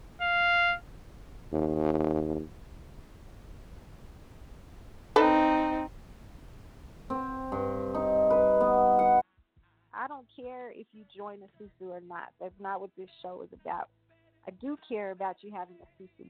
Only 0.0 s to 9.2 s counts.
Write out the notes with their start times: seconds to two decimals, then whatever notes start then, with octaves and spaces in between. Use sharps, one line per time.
0.22 F5
1.52 D#2
5.16 C4 D#4 A4 B4
7.10 C4
7.52 G2
7.95 D#4
8.30 B4
8.61 B3
8.99 F#5